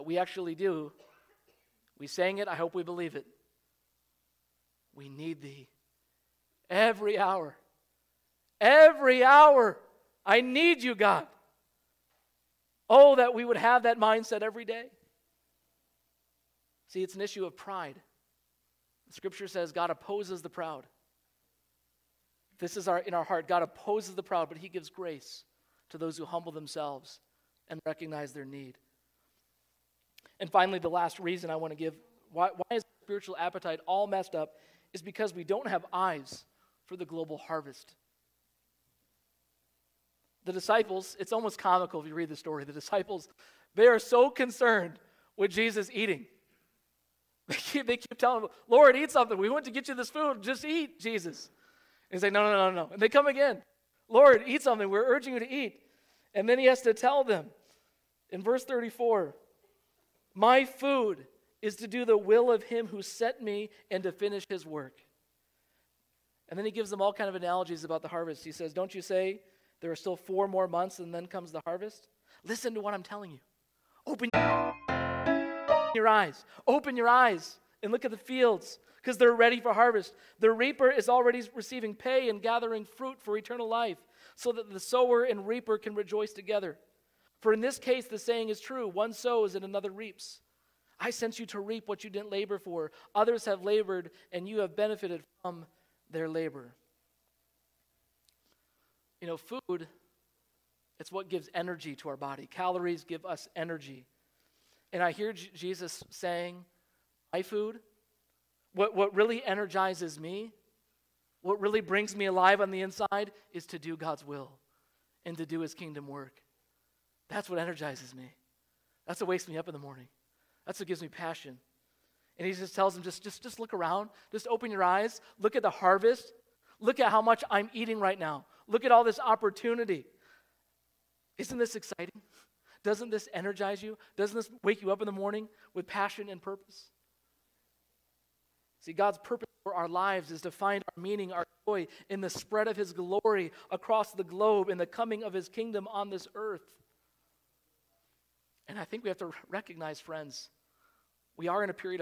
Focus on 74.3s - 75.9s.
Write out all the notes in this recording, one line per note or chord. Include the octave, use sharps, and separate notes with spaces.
A#1 B3 D4 E4 D#7
C6
F1 C4 F4
C#4 E4
D5 D#5 A#5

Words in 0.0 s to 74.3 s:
we actually do. We sang it, I hope we believe it. We need thee every hour. Every hour. I need you, God. Oh, that we would have that mindset every day. See, it's an issue of pride. Scripture says God opposes the proud. This is our, in our heart. God opposes the proud, but He gives grace to those who humble themselves and recognize their need. And finally, the last reason I want to give why, why is spiritual appetite all messed up is because we don't have eyes for the global harvest. The disciples, it's almost comical if you read the story. The disciples, they are so concerned with Jesus eating. They keep, they keep telling him, Lord, eat something. We went to get you this food. Just eat, Jesus. And he's like, no, no, no, no. And they come again. Lord, eat something. We're urging you to eat. And then he has to tell them in verse 34 My food is to do the will of him who sent me and to finish his work. And then he gives them all kind of analogies about the harvest. He says, Don't you say there are still four more months and then comes the harvest? Listen to what I'm telling you. Open